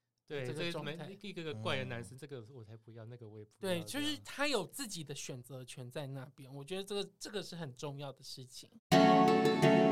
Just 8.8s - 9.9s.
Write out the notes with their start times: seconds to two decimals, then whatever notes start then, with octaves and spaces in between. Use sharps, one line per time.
8.92 F#3 A3 C#4 F#4
9.28 A4
9.45 A4
9.62 F#3 A3 C#4